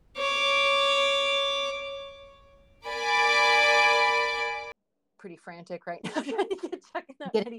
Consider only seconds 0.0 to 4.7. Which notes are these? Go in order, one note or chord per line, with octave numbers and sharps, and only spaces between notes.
C#5 D6
A#4 D5 G#5 B5 D6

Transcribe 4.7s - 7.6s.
pretty frantic right now trying to get Chuckanut ready.